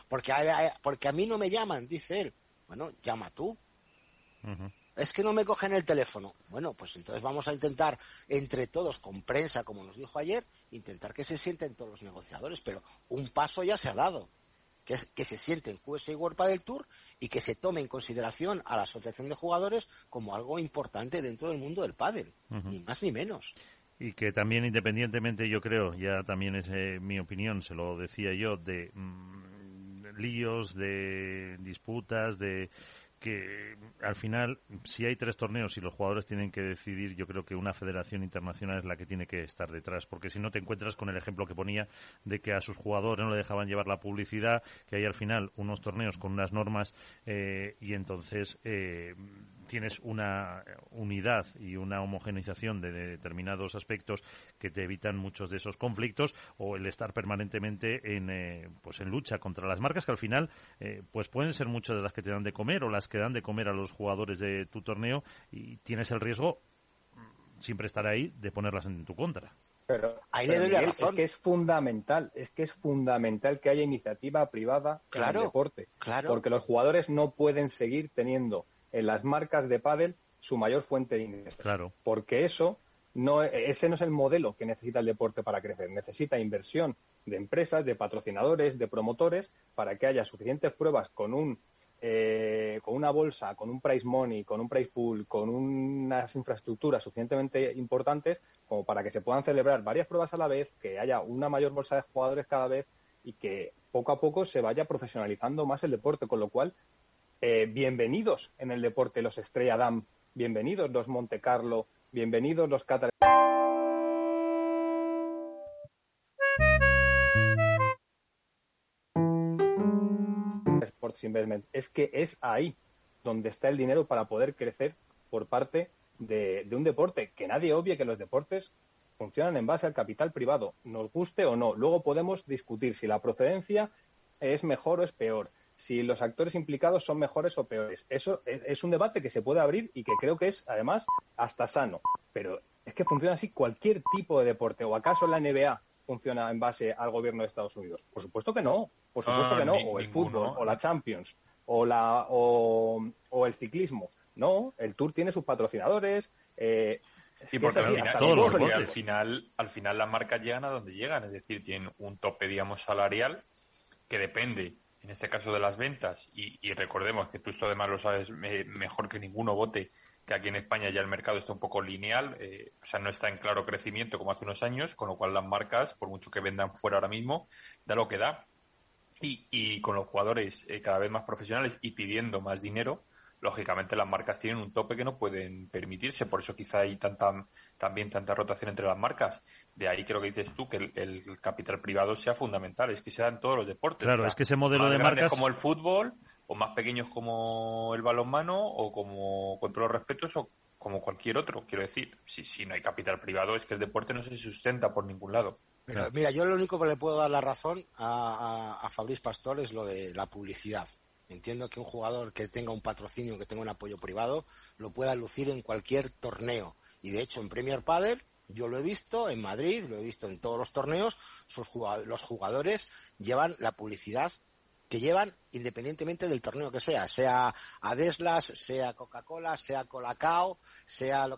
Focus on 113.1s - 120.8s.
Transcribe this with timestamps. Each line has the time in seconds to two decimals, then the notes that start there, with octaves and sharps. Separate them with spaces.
113.22 C4 E4 D5 G5 A5 C6
116.39 C#5
116.59 C2 D#5
116.80 C#5
117.35 A2
117.57 E5
117.79 C5
119.16 E3
119.59 G4
119.76 G3 G#3
120.66 D3 F3